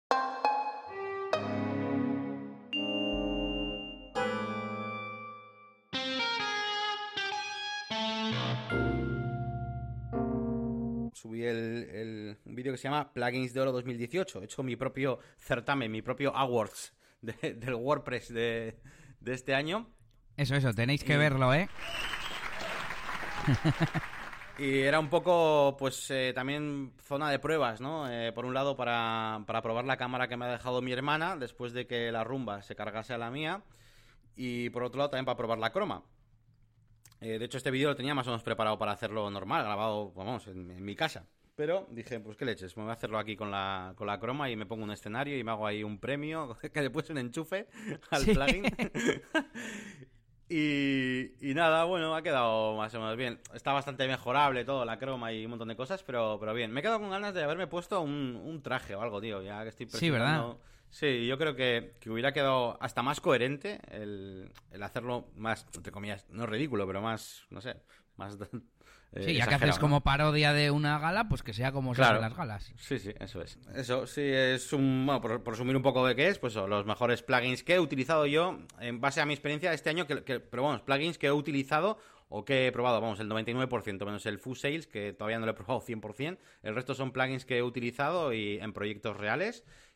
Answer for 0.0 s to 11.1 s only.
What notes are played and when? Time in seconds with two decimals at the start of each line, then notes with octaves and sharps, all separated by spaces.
0.11 C4
0.45 G#5
0.91 G4
1.33 G#2 C#3 B3 D#5
2.73 G#2 G#3 C4 D4 F7
3.13 F#1
4.15 A2 G#3 C4 A4 B4 G#5 D6
5.94 C4
6.19 A#4
6.40 G#4
7.17 G4
7.32 G#5
7.91 A3
8.31 B1
8.70 C2 A#2 F5
10.13 C3 A#3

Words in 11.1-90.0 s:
Subí el, un vídeo que se llama Plugins de Oro 2018. He hecho mi propio certamen, mi propio awards del WordPress de, de este año. Eso, eso, tenéis que verlo, ¿eh? Y era un poco, pues eh, también zona de pruebas, ¿no? Eh, por un lado, para, para, probar la cámara que me ha dejado mi hermana después de que la rumba se cargase a la mía. Y por otro lado, también para probar la croma. Eh, de hecho, este vídeo lo tenía más o menos preparado para hacerlo normal, grabado, vamos, en, mi casa. Pero dije, pues qué leches, me voy a hacerlo aquí con la, con la croma y me pongo un escenario y me hago ahí un premio, que después un enchufe al plugin. Y, nada, bueno, ha quedado más o menos bien. Está bastante mejorable todo, la croma y un montón de cosas, pero, pero bien. Me he quedado con ganas de haberme puesto un, un traje o algo, tío, ya que estoy Sí, ¿verdad? Sí, yo creo que, que, hubiera quedado hasta más coherente el, el hacerlo más, entre comillas, no ridículo, pero más, no sé, más eh, sí, ya que haces como parodia de una gala, pues que sea como se hacen las galas. Sí, sí, eso es. Eso sí es un. Bueno, por, resumir un poco de qué es, pues los mejores plugins que he utilizado yo en base a mi experiencia este año, que, pero vamos, plugins que he utilizado o que he probado, vamos, el 99%, menos el Full Sales, que todavía no lo he probado 100%. El resto son plugins que he utilizado y en proyectos reales.